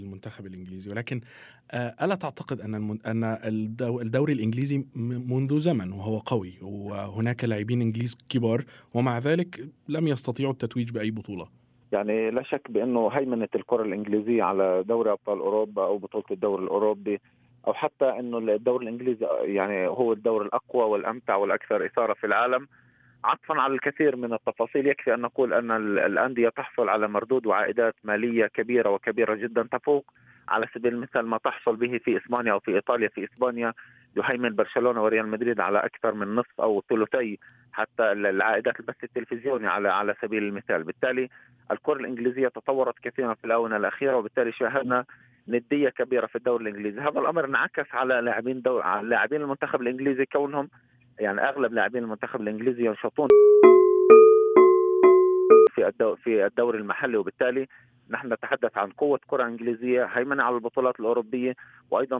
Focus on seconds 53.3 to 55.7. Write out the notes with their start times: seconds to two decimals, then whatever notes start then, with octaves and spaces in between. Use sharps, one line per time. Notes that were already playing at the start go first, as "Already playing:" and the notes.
Already playing: G#4
53.63 F#4
54.10 A4
54.56 F#4
55.03 F#4
55.50 A4